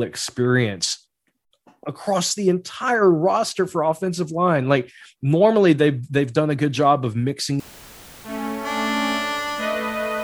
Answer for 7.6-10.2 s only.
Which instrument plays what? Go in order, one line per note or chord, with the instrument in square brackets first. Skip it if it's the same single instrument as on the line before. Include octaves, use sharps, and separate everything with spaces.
[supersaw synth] A3 C#4
[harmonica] D4
[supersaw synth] A3 B4 D#5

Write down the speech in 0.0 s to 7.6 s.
experience across the entire roster for offensive line. Like normally they've they've done a good job of mixing